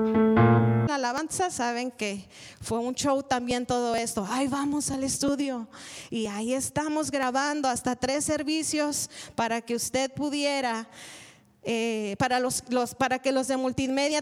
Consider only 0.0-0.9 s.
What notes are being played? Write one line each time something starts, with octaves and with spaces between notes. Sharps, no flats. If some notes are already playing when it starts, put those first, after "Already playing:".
Already playing: A3
A3
A#2
A#2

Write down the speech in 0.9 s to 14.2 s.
la alabanza saben que fue un show también todo esto. Ay, vamos al estudio. Y ahí estamos grabando hasta tres servicios para que usted pudiera, eh, para, los, para que los de multimedia